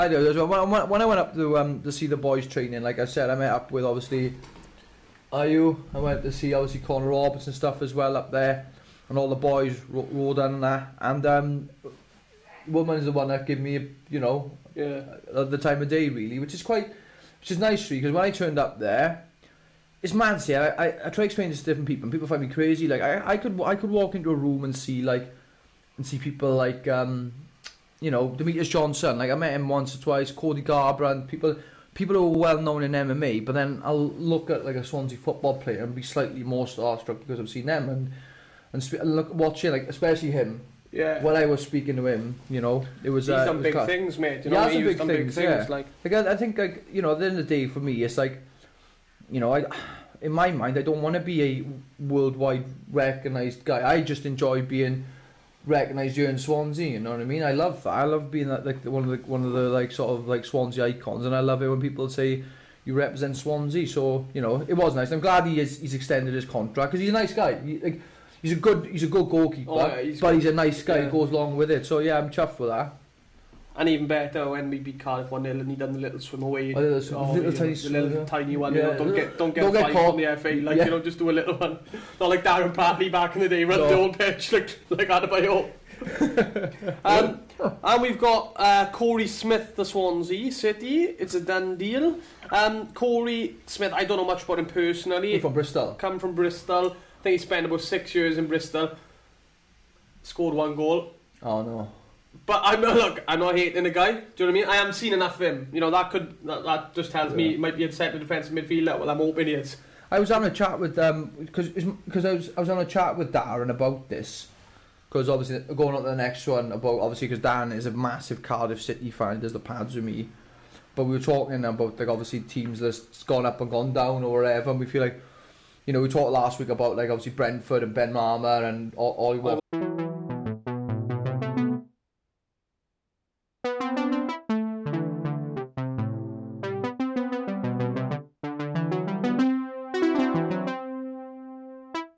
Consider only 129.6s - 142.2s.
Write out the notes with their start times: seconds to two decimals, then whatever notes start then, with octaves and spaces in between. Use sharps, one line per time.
129.73 E3
129.81 F#3
129.98 E3
130.29 B2
130.46 A2
130.67 B2
130.88 A2
131.09 B2
131.25 C3
131.42 A3
131.57 B3
133.64 B3
133.80 C4
133.96 D4
134.12 C4
134.28 E4
134.49 A3
134.86 D3
134.93 E3
135.25 D3
135.56 C3
135.77 C3
135.98 A2
136.63 G3
136.84 B3
136.99 C4
137.16 B3
137.32 B3
137.47 G3
137.63 B2
137.80 B2
137.96 C3
138.11 D3
138.43 D3
138.59 D3
138.75 E3
138.91 F#3
139.07 G3
139.24 B3
139.39 C4
139.94 F#4
140.02 E4
140.14 D4
140.19 C4
140.34 E3
140.50 F#3
140.67 C4
141.94 E4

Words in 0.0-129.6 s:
I do as well. When, when- when I went up to um, to see the boys training, like I said, I met up with obviously Ayew. I went to see obviously Connor Roberts and stuff as well up there, and all the boys ro- rode on and that. And um, Woodman's the one that gave me, you know, Yeah. the time of day really, which is quite, which is nice really because when I turned up there, it's mad. See, I, I, I try to explain this to different people, and people find me crazy. Like I, I could I could walk into a room and see like, and see people like um, you know, Demetrious Johnson. Like I met him once or twice, Cody Garbrandt, people. People who are well known in MMA, but then I'll look at like a Swansea football player and be slightly more starstruck because I've seen them and and spe- look watching like especially him. Yeah. When I was speaking to him, you know, it was He's uh, done was big class. things, mate. You He know, has he's done big things, big things. yeah. Like, Like I, I think like you know at the end of the day for me it's like you know I in my mind I don't want to be a worldwide recognised guy. I just enjoy being recognised here in Swansea you know what I mean? I love that. I love being that like one of the one of the like sort of like Swansea icons and I love it when people say you represent Swansea. So you know it was nice. I'm glad he is he's extended his contract because he's a nice guy. He, like he's a good he's a good goalkeeper Oh, yeah, he's but good. he's a nice guy Yeah. who goes along with it. So yeah I'm chuffed with that and even better when we beat Cardiff 1 0 and he done the little swim away. Oh, the little swim- little tiny the little tiny one. You Yeah. know, don't get don't get Don't get caught. from the FA. Like Yeah. you know, just do a little one. Not like Darren Pratley back in the day, run No. the old pitch like like Adebayo. um, and we've got uh, Korey Smith, the Swansea City. It's a done deal. Um, Korey Smith, I don't know much about him personally. He's from Bristol come from Bristol. I think he spent about six years in Bristol. Scored one goal. oh no But I'm not look. I'm not hating the guy. Do you know what I mean? I am seen enough of him. You know that could that, that just tells me Yeah. he might be a centre defensive midfielder. Well, I'm hoping he is. I was having a chat with um because because I was I was on a chat with Darren about this because obviously going on to the next one about obviously because Darren is a massive Cardiff City fan does the pads with me but we were talking about like obviously teams that's gone up and gone down or whatever and we feel like you know we talked last week about like obviously Brentford and Benrahma and Ollie Watkins,